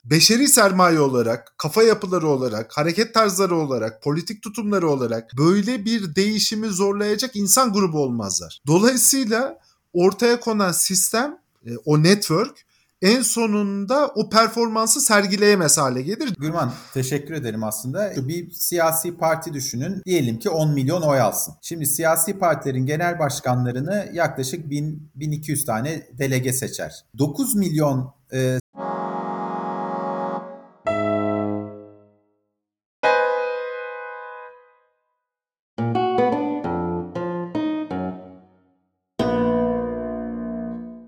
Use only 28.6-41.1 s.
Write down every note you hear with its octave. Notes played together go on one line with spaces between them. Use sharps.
E3 F#3 G#3 A#3 C#4
G#2 E5
B4 C5 D#5 G#5
A#2
F#4
B3
D4
F2
F3
D#4
F#2
A#1 B3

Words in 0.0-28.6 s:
beşeri sermaye olarak, kafa yapıları olarak, hareket tarzları olarak, politik tutumları olarak böyle bir değişimi zorlayacak insan grubu olmazlar. Dolayısıyla ortaya konan sistem, e, o network en sonunda o performansı sergileyemez hale gelir. Gürman teşekkür ederim aslında. Bir siyasi parti düşünün. Diyelim ki 10 milyon oy alsın. Şimdi siyasi partilerin genel başkanlarını yaklaşık 1000, 1200 tane delege seçer. 9 milyon e,